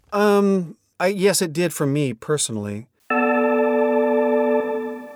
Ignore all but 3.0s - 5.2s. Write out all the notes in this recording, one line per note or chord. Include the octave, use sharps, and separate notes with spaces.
B3 A4 D5 A5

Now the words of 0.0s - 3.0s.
Um, I, yes, it did for me personally.